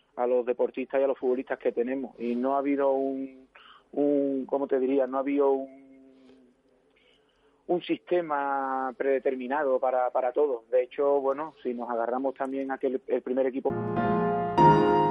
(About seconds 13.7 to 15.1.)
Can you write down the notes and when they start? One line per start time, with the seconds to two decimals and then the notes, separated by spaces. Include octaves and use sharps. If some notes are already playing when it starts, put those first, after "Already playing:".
Already playing: A#2 F3 G#3 F4
13.96 A#2 F3 G#3 F4
14.58 D#3 G#3 C4 F4 A#5